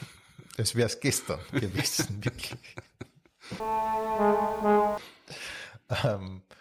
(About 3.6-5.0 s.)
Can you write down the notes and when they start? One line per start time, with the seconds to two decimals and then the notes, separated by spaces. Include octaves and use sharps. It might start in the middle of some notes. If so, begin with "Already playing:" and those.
Already playing: A3
4.18 G#3
4.63 G#3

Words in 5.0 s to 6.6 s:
ähm,